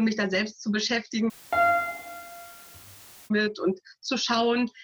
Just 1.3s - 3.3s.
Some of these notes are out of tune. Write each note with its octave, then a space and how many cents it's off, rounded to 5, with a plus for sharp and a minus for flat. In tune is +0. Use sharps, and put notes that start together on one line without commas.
F5 -20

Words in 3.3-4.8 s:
mit und zu schauen,